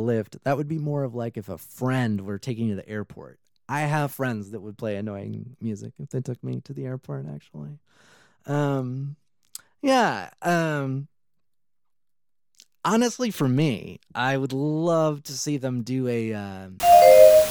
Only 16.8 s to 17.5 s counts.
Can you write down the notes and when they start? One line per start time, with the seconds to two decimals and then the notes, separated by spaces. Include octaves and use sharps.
16.83 F5
16.92 D#5
17.02 C5
17.11 D#5